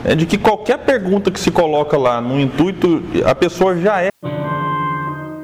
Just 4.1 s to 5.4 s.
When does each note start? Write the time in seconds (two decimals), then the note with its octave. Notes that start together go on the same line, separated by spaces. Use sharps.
4.23 F#1 D3 F3 D4
4.43 E2 C5
5.07 D#4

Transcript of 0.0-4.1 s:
É de que qualquer pergunta que se coloca lá no intuito, a pessoa já é